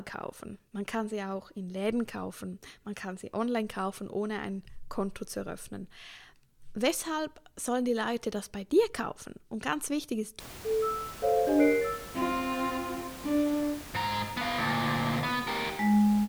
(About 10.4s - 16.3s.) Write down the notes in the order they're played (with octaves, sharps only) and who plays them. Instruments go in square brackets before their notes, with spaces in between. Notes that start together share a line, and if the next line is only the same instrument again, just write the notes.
[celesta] A4
E6
A4 C5 C#5 F5
D4 G4 D#5 G#5
A#4 C#5 F#6 C7 D7
E6 A6
[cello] C4 F4
D4
[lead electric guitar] G#2 A#5
B3 F5
D2 A#2
B3
G4 A#4
[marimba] G#3